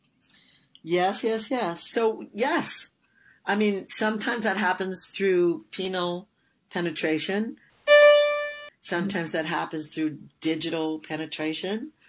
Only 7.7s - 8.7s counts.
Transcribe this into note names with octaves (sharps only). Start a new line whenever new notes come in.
D5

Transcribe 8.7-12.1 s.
Sometimes that happens through digital penetration.